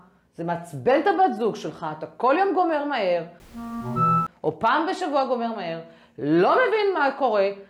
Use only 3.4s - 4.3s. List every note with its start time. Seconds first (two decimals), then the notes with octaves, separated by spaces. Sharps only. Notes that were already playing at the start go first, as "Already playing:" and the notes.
3.52 A#3
3.82 B2
3.96 E3 E6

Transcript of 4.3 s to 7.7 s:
או פעם בשבוע גומר מהר, לא מבין מה קורה,